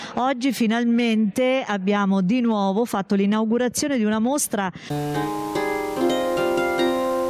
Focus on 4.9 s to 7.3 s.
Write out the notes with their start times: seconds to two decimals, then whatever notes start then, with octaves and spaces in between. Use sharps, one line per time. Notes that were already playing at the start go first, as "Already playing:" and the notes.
Already playing: D3
5.14 G#3 D#4
5.55 G3 G#4
5.96 C4 F4
6.09 D#5
6.37 G3 F5
6.57 F5
6.78 C4 F4 A#5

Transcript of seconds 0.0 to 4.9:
Oggi finalmente abbiamo di nuovo fatto l'inaugurazione di una mostra